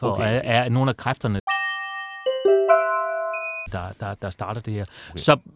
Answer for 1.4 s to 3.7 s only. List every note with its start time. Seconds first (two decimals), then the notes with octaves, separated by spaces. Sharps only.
1.47 G5 D6 A#6 E7 G7
2.26 C5 F#7
2.45 G4 E5
2.68 E5 F5 C6 E6 F#6 D7
3.33 D#7